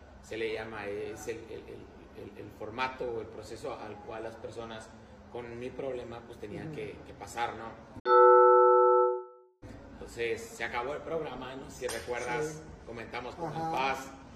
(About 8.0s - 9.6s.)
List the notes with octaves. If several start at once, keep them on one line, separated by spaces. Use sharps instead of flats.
F#4 B4 A5 E6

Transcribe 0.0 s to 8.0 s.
se le llama, es el, el- el- el- formato o el proceso al cual las personas con mi problema pues tenían que, que pasar, ¿no?